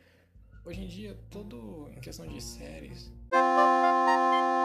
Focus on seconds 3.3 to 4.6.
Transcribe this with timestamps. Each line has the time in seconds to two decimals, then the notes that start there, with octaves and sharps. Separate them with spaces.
3.32 C4 F4 C5
3.57 D5
3.83 F5
4.07 A#5
4.32 C6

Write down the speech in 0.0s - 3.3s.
hoje em dia, todo em questão de séries,